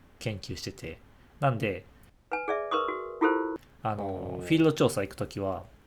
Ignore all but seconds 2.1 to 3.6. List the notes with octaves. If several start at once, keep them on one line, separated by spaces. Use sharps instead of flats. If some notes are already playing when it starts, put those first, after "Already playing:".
B4 G#5
G#4 D5 E5
A#4 B4 C6 C#6 D#6
F#4
E4 F4 G4 A4 A#4 C5